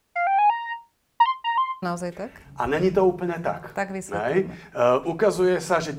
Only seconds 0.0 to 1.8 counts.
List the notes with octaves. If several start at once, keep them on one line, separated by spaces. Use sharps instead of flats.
F5
G5
G#5
A#5
A#5
C6
A#5
C6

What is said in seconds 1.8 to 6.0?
naozaj tak? A není to úplne tak. Tak vysvetlíme. Uh, ukazuje sa, že